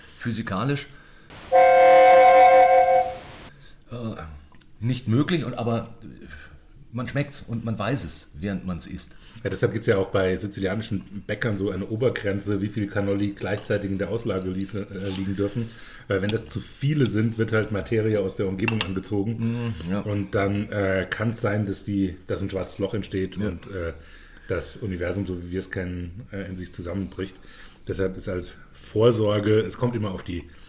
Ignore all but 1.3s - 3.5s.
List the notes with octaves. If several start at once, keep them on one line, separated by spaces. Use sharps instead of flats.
C5 F5 F#5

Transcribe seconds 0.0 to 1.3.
Physikalisch